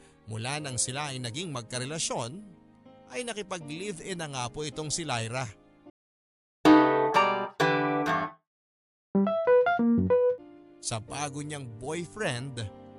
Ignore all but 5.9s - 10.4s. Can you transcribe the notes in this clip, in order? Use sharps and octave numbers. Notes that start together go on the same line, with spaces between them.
C#3 A3 D#4 G4 A4 B4
B2 G3 G#3 D5 A#5
D3 E3 E4 G4 B4
E2 G2 A3
G3
E5
B4
F5
A#3
F#2
B4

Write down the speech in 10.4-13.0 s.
sa bago niyang boyfriend